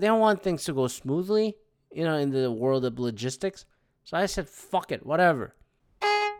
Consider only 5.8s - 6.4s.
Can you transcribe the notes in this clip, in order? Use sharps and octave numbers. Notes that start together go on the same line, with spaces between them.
G#4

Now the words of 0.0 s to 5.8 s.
They don't want things to go smoothly. You know, in the world of logistics. So I said, fuck it, whatever.